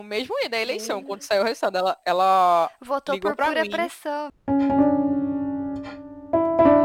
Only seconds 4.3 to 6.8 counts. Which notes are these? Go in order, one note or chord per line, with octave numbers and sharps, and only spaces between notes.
C#4
C#4
D4
E4
E4
D4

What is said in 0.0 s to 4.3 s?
mesmo dia da eleição, quando saiu o resultado, ela, ela Votou Ligou por pra pura mim. pressão